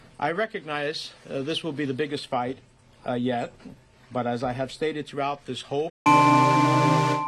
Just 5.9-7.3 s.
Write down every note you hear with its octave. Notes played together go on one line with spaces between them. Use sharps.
C3 D#3 D4 A5 C6 D7